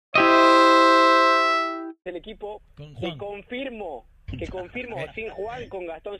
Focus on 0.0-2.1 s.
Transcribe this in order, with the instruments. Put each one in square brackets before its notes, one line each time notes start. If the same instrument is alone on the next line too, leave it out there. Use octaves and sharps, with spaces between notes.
[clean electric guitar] E4 G4 D#5 [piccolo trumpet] C5 [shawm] E5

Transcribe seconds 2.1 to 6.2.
el equipo Con que confirmo, que confirmo sin Juan con Gastón